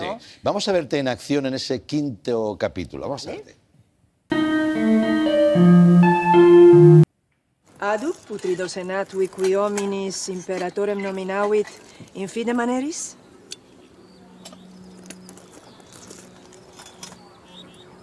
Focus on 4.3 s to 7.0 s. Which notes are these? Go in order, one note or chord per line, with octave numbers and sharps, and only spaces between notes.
D#4
A3
D#4
D5
F3
A5
F4
D#3